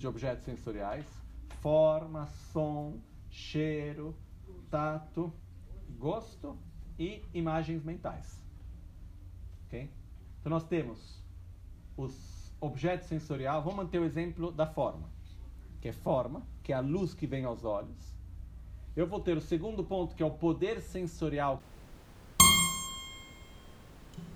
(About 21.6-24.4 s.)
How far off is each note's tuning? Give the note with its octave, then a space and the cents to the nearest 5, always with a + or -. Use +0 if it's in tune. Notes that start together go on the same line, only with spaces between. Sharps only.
C6 +35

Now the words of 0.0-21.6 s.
de objetos sensoriais: forma, som, cheiro, tato, gosto e imagens mentais. Ok? Então nós temos os objetos sensoriais. Vamos manter o exemplo da forma, que é forma, que é a luz que vem aos olhos eu vou ter o segundo ponto, que é o poder sensorial,